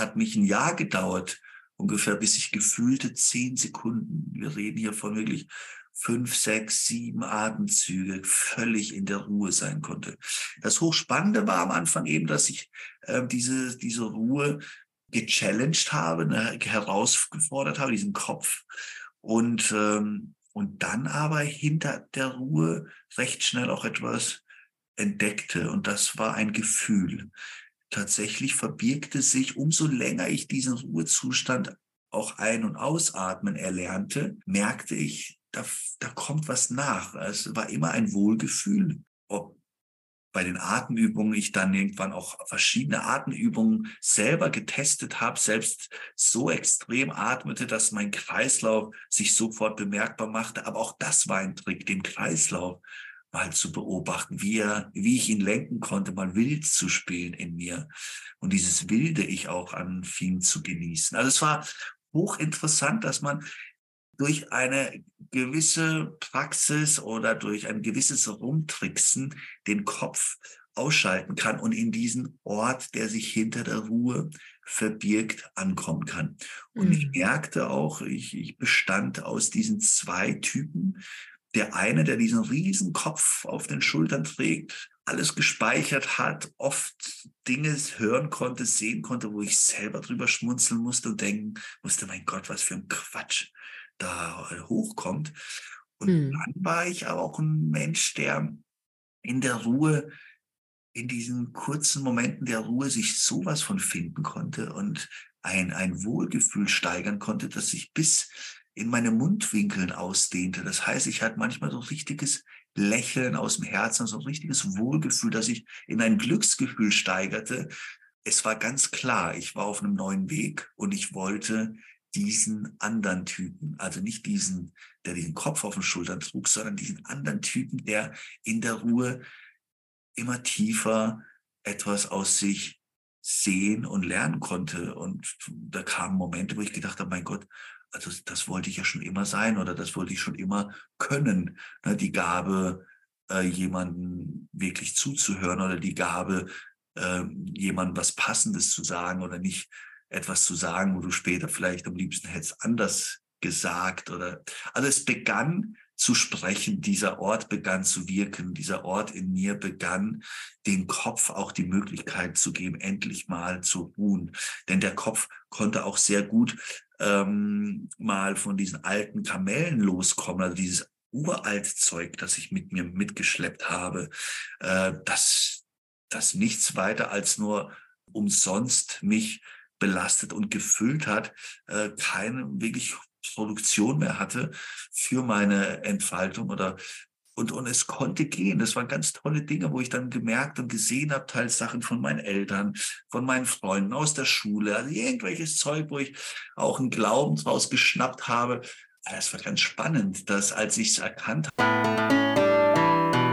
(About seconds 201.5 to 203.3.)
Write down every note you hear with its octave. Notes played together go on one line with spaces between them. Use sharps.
A2 B3
A3
A2
C#4
G3 D4
E3
B2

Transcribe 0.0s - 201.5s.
hat mich ein Jahr gedauert, ungefähr bis ich gefühlte zehn Sekunden, wir reden hier von wirklich fünf, sechs, sieben Atemzüge völlig in der Ruhe sein konnte. Das Hochspannende war am Anfang eben, dass ich äh, diese, diese Ruhe gechallenged habe, ne, herausgefordert habe, diesen Kopf. Und, ähm, und dann aber hinter der Ruhe recht schnell auch etwas entdeckte. Und das war ein Gefühl. Tatsächlich verbirgte sich, umso länger ich diesen Ruhezustand auch ein- und ausatmen erlernte, merkte ich, da, da kommt was nach. Es war immer ein Wohlgefühl. Ob bei den Atemübungen ich dann irgendwann auch verschiedene Atemübungen selber getestet habe, selbst so extrem atmete, dass mein Kreislauf sich sofort bemerkbar machte. Aber auch das war ein Trick, den Kreislauf mal zu beobachten, wie er, wie ich ihn lenken konnte, mal wild zu spielen in mir und dieses wilde ich auch anfing zu genießen. Also es war hochinteressant, dass man durch eine gewisse Praxis oder durch ein gewisses Rumtricksen den Kopf ausschalten kann und in diesen Ort, der sich hinter der Ruhe verbirgt, ankommen kann. Und mhm. ich merkte auch, ich, ich bestand aus diesen zwei Typen. Der eine, der diesen riesen Kopf auf den Schultern trägt, alles gespeichert hat, oft Dinge hören konnte, sehen konnte, wo ich selber drüber schmunzeln musste und denken musste, mein Gott, was für ein Quatsch da hochkommt. Und mhm. dann war ich aber auch ein Mensch, der in der Ruhe in diesen kurzen Momenten der Ruhe sich sowas von finden konnte und ein, ein Wohlgefühl steigern konnte, das sich bis in meine Mundwinkeln ausdehnte. Das heißt, ich hatte manchmal so richtiges Lächeln aus dem Herzen, so ein richtiges Wohlgefühl, das sich in ein Glücksgefühl steigerte. Es war ganz klar, ich war auf einem neuen Weg und ich wollte diesen anderen Typen, also nicht diesen, der den Kopf auf den Schultern trug, sondern diesen anderen Typen, der in der Ruhe immer tiefer etwas aus sich sehen und lernen konnte. Und da kamen Momente, wo ich gedacht habe, mein Gott, also das wollte ich ja schon immer sein oder das wollte ich schon immer können. Ne, die Gabe, äh, jemanden wirklich zuzuhören oder die Gabe, äh, jemandem was Passendes zu sagen oder nicht etwas zu sagen, wo du später vielleicht am liebsten hättest anders gesagt oder, also es begann zu sprechen. Dieser Ort begann zu wirken. Dieser Ort in mir begann, den Kopf auch die Möglichkeit zu geben, endlich mal zu ruhen. Denn der Kopf konnte auch sehr gut ähm, mal von diesen alten Kamellen loskommen, also dieses uralt Zeug, das ich mit mir mitgeschleppt habe, äh, das, das nichts weiter als nur umsonst mich belastet und gefüllt hat, äh, keine wirklich Produktion mehr hatte für meine Entfaltung oder und, und es konnte gehen. Das waren ganz tolle Dinge, wo ich dann gemerkt und gesehen habe, teils Sachen von meinen Eltern, von meinen Freunden aus der Schule, also irgendwelches Zeug, wo ich auch einen Glauben draus geschnappt habe. Es war ganz spannend, dass als ich es erkannt